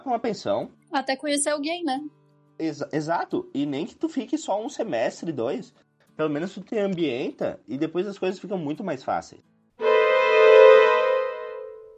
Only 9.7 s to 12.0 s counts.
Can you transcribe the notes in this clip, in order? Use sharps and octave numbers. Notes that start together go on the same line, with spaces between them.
A4 B4 C5 D#5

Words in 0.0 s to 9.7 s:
pra uma pensão, Até conhecer alguém, né? Exa- exato. E nem que tu fique só um semestre, dois. Pelo menos tu te ambienta e depois as coisas ficam muito mais fáceis.